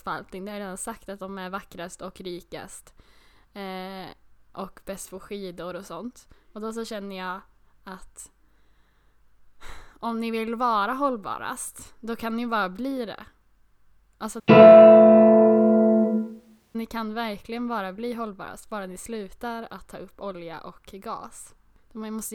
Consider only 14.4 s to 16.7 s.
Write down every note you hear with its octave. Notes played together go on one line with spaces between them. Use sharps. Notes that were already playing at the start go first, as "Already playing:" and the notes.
A3 F4 B4 E5